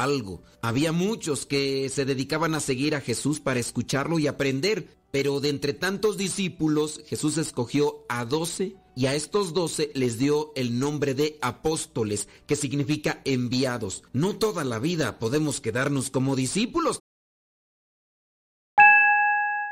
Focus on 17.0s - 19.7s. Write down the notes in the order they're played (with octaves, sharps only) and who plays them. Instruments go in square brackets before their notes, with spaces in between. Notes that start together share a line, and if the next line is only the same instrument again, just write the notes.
[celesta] G#5 G#6 E7